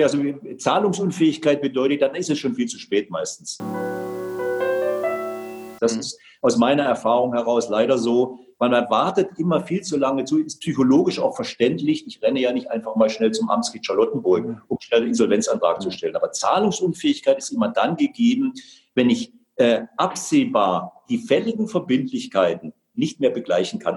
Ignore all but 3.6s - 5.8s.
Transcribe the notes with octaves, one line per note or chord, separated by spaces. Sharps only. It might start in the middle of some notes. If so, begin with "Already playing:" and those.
Already playing: A2 F#3 B3 D4
B4
B4
C5
D5
E5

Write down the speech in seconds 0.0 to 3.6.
Also Zahlungsunfähigkeit bedeutet, dann ist es schon viel zu spät meistens.